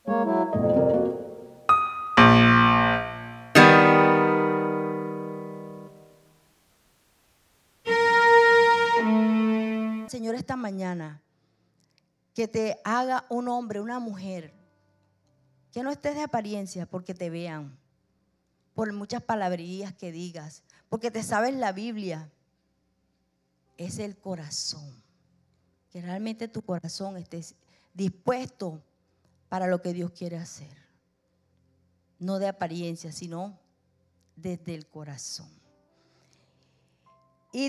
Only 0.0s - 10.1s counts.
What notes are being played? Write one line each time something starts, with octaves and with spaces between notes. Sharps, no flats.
G#3 A#3 C#5
F#3 E4
B1 F2 A3 D#5
C3 A#4 D5
A#3 F#4
D#6
A#1
D#3 G3 B3
A#4
A3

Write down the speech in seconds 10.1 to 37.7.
Señor esta mañana que te haga un hombre, una mujer, que no estés de apariencia porque te vean, por muchas palabrerías que digas, porque te sabes la Biblia. Es el corazón que realmente tu corazón esté dispuesto para lo que Dios quiere hacer. No de apariencia, sino desde el corazón. Y